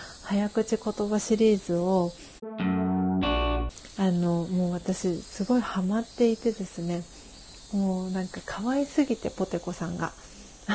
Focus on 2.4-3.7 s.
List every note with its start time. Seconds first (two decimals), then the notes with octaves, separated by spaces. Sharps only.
2.42 A3
2.60 F#2
3.23 A#1 D4 F#4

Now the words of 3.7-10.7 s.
あのもう私すごいハマっていてですね。もうなんか可愛すぎてポテコさんが。